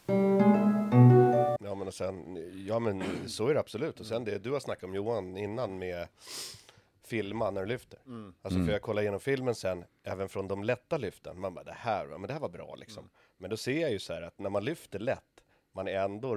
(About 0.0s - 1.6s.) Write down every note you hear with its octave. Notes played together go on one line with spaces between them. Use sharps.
G3
G#3
E5
B2
F#4
D5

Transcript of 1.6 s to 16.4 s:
Ja men och sen, ja men så är det absolut. Och sen det du har snackat om Johan innan med filma när du lyfter. Alltså för jag kollar igenom filmen sen, även från de lätta lyften, man bara det här, men det här var bra liksom. Men då ser jag ju så här att när man lyfter lätt, man är ändå